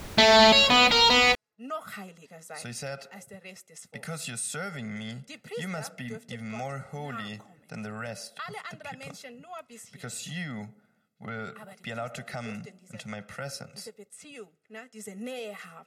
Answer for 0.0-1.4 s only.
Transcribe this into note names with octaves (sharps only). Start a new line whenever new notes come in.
A3
C#5
B3
A#4
B3